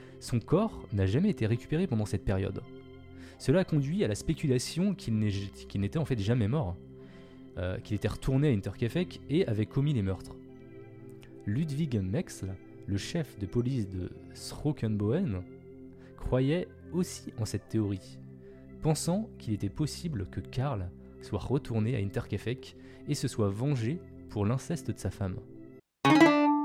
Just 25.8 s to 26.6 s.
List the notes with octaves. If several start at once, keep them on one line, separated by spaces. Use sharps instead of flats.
C#3
D#4
C#4
E4
D4